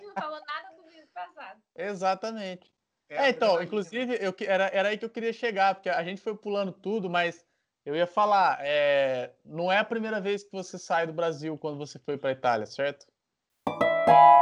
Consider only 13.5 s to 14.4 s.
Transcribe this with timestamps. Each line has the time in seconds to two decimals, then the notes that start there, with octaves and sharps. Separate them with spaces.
13.67 D6
13.81 E5
14.07 F5 G#5 B5 D6